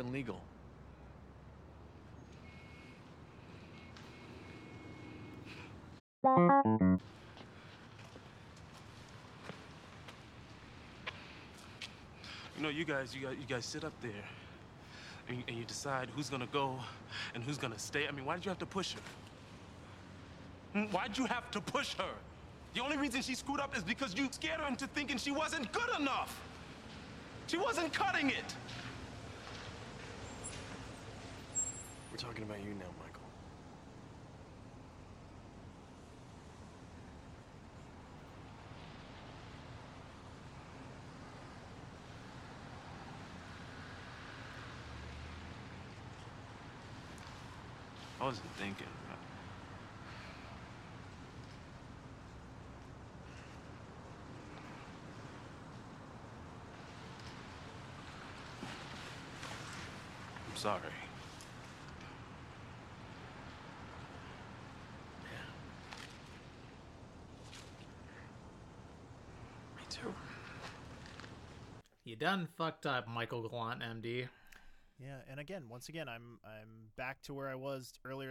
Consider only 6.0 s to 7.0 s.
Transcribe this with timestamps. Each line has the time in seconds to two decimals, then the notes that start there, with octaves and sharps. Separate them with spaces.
6.24 C4
6.37 F3
6.49 C#4
6.65 A2
6.81 F#2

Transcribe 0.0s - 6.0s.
and legal.